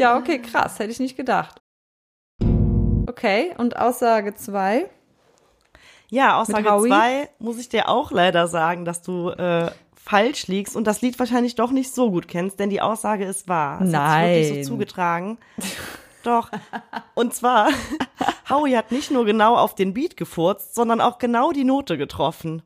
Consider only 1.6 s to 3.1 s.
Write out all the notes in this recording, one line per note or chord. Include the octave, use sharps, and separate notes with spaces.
D1 G#1 G2 A#2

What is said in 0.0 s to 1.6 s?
Ja, okay, krass, hätte ich nicht gedacht.